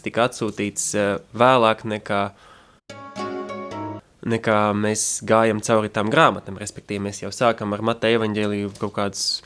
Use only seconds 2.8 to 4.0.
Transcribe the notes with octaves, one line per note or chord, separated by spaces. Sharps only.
C#4
G#3 C#4 F#4
C#5
G#2 E4 A#4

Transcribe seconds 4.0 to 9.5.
nekā mēs gājam cauri tām grāmatām, respektīvi mēs jau sākam ar Mateja evaņģēliju kaut kādus